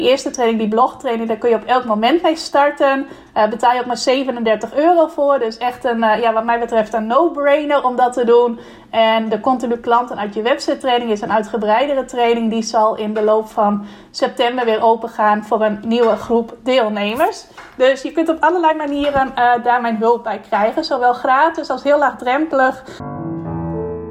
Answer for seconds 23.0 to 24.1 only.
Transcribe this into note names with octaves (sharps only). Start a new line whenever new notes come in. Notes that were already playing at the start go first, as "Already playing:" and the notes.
Already playing: G1
E3
E2
A3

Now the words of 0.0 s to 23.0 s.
die eerste training, die blogtraining, daar kun je op elk moment mee starten. Uh, betaal je ook maar 37 euro voor. Dus echt een, uh, ja, wat mij betreft een no-brainer om dat te doen. En de continu klanten uit je website training is een uitgebreidere training. Die zal in de loop van september weer open gaan voor een nieuwe groep deelnemers. Dus je kunt op allerlei manieren uh, daar mijn hulp bij krijgen. Zowel gratis als heel laagdrempelig